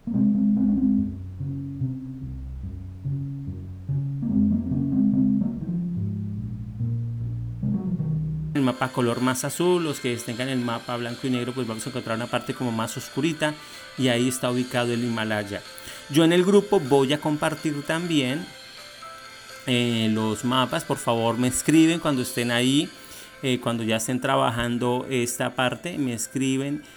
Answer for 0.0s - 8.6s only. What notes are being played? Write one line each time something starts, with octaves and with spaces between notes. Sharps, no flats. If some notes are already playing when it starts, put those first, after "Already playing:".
A#3
C3 G#3 C4
G#3 C4
C2 G#3 C4
C#4
G#3 C4
F#2
C#3
C3
C2
F#2
C#3
F#2
C#3
A#3
F2 G#3 C4
F#3 A#3
C4
C#3 A#3 C#4
G#3 C4
C#3 G#3 C4
F#3 A#3
C#2
D#3
F3
G#2
A#1
A#2
A#1
C3 G#3
F#3
F3
C2 D#3 F#3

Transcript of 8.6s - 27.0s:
el mapa color más azul, los que tengan el mapa blanco y negro, pues vamos a encontrar una parte como más oscurita y ahí está ubicado el Himalaya. Yo en el grupo voy a compartir también eh, los mapas, por favor me escriben cuando estén ahí. Eh, cuando ya estén trabajando esta parte, me escriben,